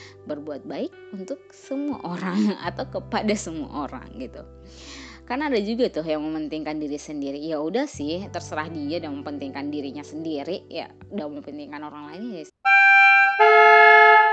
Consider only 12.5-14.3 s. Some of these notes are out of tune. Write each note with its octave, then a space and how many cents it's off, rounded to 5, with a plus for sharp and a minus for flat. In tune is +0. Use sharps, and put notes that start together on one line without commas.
G5 +10 E6 +40
A4 -35 F5 -10 G#5 +35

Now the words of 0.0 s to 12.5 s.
berbuat baik untuk semua orang atau kepada semua orang gitu. Karena ada juga tuh yang mementingkan diri sendiri. Ya udah sih terserah dia dan mementingkan dirinya sendiri ya udah mementingkan orang lain ya